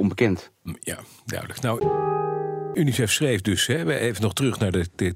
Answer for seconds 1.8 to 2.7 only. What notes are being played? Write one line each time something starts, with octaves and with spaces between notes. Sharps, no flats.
D#3 G4 G#4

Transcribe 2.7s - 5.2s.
UNICEF schreef dus, hè, even nog terug naar de, de,